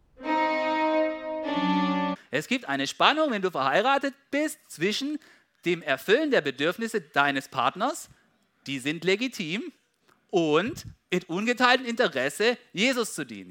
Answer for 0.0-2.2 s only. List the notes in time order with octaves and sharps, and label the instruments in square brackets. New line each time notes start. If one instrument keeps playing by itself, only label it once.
[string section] C4 D#4
F#3 C#4 D4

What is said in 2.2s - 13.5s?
Es gibt eine Spannung, wenn du verheiratet bist, zwischen dem Erfüllen der Bedürfnisse deines Partners, die sind legitim, und mit ungeteiltem Interesse, Jesus zu dienen.